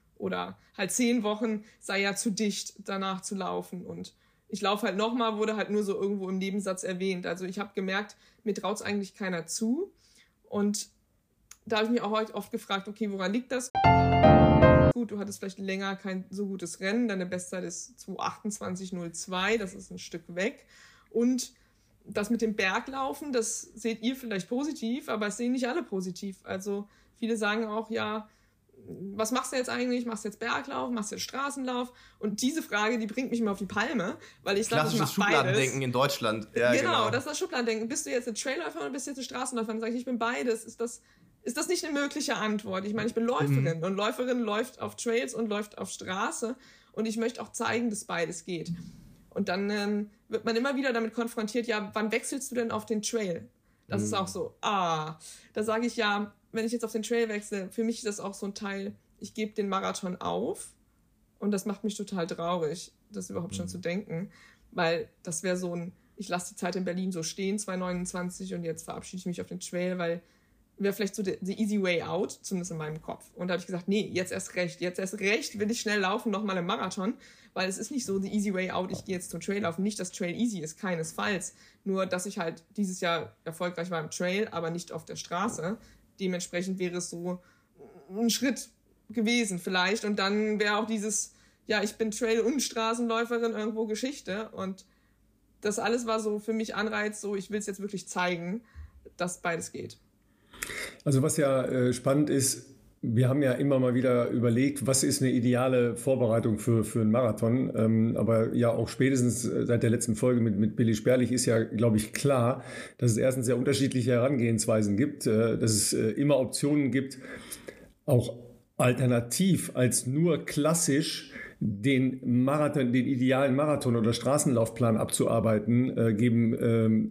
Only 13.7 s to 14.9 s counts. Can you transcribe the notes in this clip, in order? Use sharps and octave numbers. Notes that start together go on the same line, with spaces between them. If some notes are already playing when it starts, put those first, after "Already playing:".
G5
F1 F5 A5
F5
D#2 D3 F3 A3 D#5 G5
F1 C5 D#5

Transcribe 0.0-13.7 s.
Oder halt zehn Wochen sei ja zu dicht, danach zu laufen. Und ich laufe halt nochmal, wurde halt nur so irgendwo im Nebensatz erwähnt. Also ich habe gemerkt, mir traut's eigentlich keiner zu. Und da habe ich mich auch heute oft gefragt, okay, woran liegt das?